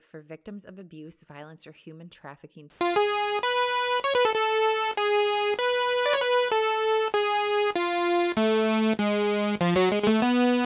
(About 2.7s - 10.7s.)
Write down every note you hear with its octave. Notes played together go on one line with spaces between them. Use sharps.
F4
G#4
B4
C#5
B4
A4
A4
G#4
B4
D5
C#5
B4
A4
G#4
F4
A3
G#3
F3
F#3
G#3
G#3
A3
B3